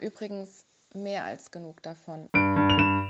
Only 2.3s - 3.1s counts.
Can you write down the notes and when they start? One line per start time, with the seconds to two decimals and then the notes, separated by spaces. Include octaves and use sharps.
2.34 G2 D7
2.56 G2
2.70 F7
2.78 G2 E7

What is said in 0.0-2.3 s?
übrigens mehr als genug davon.